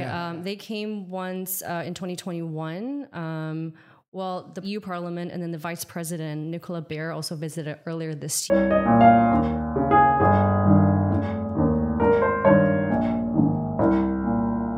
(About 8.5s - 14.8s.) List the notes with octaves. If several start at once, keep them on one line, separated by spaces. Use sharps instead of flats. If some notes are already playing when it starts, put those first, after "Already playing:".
Already playing: C2 C#5
D#5
A#2
F5
D#2
C#3
G#4
G1 G#4
G2 D#3
F1
D#2 D#3
G#1 A#4
C5
G2 D#3 C#5
A#1
G#2 D#3
C2
A#2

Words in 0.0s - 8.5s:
Yeah. Um, they came once uh, in 2021. Um, well, the EU Parliament and then the Vice President Nicola Beer also visited earlier this